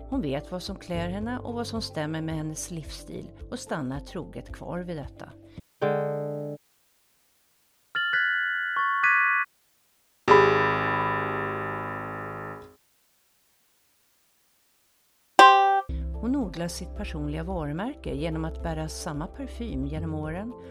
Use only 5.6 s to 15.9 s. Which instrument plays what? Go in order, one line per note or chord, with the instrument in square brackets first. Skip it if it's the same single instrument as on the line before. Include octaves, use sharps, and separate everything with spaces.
[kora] D3 G#3 G5
[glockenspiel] F6 A6 F#7
F#6 G#6 A6 B6
C#6 A6
D6 F#6 G#6 A6 B6 D#7
[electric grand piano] G#1 [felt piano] G4 G#4 B5
[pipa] G4 [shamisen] C5